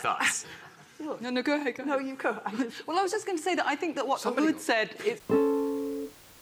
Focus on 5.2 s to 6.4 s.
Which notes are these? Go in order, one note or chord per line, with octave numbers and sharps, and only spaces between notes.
C#4 A4 C5